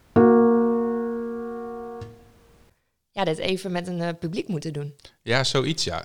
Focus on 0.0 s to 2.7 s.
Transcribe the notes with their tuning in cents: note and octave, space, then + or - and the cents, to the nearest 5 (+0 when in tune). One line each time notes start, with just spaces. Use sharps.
A#3 +0 F#4 -20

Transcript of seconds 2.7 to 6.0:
ja, dit even met een publiek moeten doen. Ja, zoiets ja.